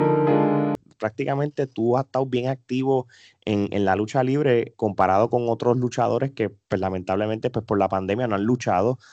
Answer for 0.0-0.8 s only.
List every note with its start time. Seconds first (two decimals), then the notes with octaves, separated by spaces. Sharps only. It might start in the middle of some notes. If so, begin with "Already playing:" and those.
Already playing: D3 F3 A#3 D#4 A#4
0.27 D3 G#3 D4 F4 G#4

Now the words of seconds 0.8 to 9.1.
prácticamente tú has estado bien activo en, la lucha libre comparado con otros luchadores que pues, lamentablemente pues, por la pandemia no han luchado,